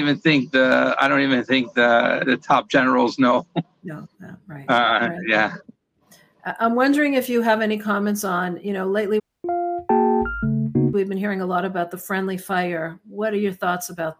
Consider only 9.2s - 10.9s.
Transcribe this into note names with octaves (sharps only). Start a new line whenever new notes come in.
F4 F5
A#3 F#4 G#4 G5 A5
G#1 F6
C#3 A3
C#3 A#3 B3 D#4 F#4